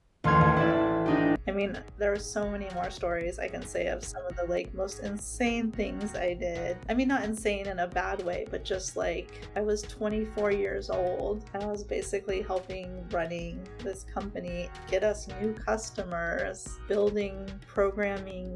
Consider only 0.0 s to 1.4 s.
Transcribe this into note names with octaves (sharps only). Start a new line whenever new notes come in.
A1 D#2 C6 F6 G#6
A1
E4 D5 E5
D4 D#4 G4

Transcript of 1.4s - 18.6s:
I mean, there are so many more stories I can say of some of the like most insane things I did. I mean, not insane in a bad way, but just like I was 24 years old and I was basically helping running this company get us new customers, building, programming,